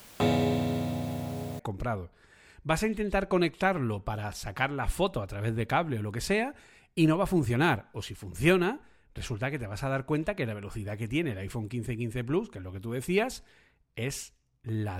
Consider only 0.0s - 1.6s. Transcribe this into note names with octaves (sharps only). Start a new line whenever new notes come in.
E2 G#2 C#3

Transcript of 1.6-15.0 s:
comprado. Vas a intentar conectarlo para sacar la foto a través de cable o lo que sea y no va a funcionar. O si funciona, resulta que te vas a dar cuenta que la velocidad que tiene el iPhone 15 15 Plus, que es lo que tú decías, es la